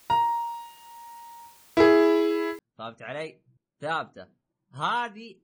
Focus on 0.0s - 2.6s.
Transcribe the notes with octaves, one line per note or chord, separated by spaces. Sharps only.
A#5
E4 G#4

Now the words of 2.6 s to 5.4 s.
فهمت علي؟ ثابتة هذه